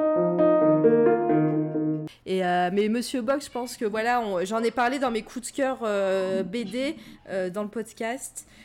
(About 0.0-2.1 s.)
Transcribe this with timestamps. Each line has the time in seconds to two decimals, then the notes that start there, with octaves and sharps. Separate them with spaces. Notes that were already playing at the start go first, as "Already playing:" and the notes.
Already playing: D#4
0.16 F3
0.39 D#4
0.61 D#3
0.84 A#3
1.06 F4
1.29 D#3
1.51 D#3
1.74 D#3